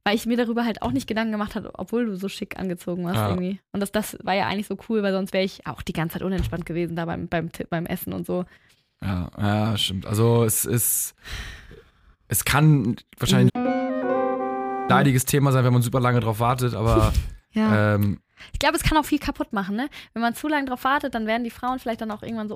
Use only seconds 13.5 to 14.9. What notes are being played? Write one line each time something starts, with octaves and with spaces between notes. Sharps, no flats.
B3
C4 F#5
D#5
F#4 B4
C5
G4 B4
G4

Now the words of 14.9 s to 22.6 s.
leidiges Thema sein, wenn man super lange drauf wartet, aber Ja. ähm, Ich glaube, es kann auch viel kaputt machen, ne? Wenn man zu lange drauf wartet, dann werden die Frauen vielleicht dann auch irgendwann so